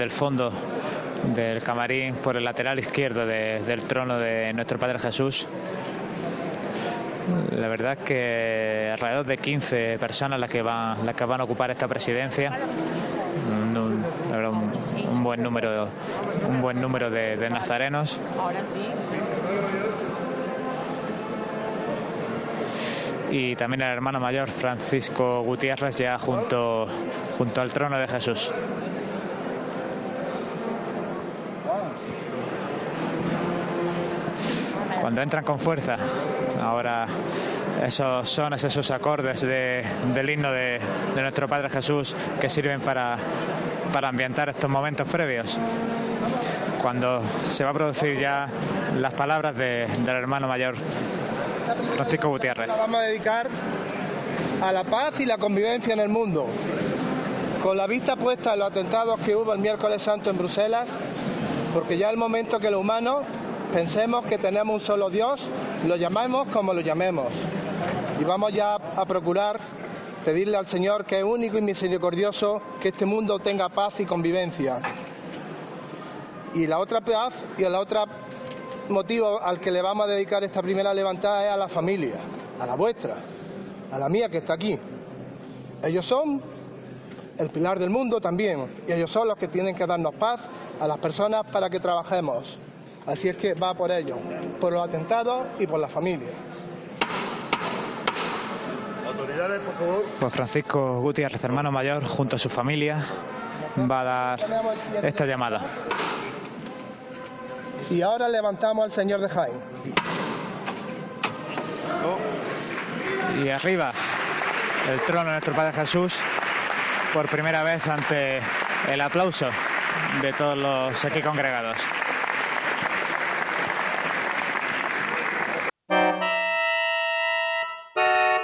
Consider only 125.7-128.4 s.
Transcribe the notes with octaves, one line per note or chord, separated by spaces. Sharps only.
F#3 D#4 C5 D5 G5 C6
E5 A#5 B5
F#4 A4 D#5 D#6 F6